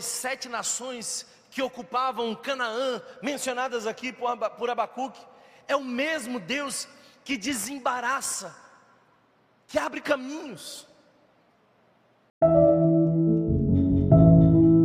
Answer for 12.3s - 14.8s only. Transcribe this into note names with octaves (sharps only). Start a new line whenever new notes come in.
E3 E5
D5
E3 E5
E3
E3
A3
F#1
F#2
F#1
A1 E5
A2
E3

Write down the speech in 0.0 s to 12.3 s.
sete nações que ocupavam Canaã, mencionadas aqui por Abacuque, é o mesmo Deus que desembaraça que abre caminhos.